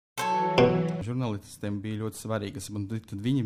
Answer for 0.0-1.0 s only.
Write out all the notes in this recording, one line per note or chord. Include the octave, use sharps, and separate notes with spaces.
E3 F#3 A4 C5 C#5
B2